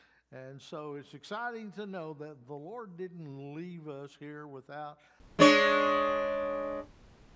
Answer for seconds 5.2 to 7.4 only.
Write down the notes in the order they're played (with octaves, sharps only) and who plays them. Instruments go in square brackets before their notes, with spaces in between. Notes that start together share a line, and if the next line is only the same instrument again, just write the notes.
[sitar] G#3 D4 C#5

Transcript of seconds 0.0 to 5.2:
And so it's exciting to know that the Lord didn't leave us here without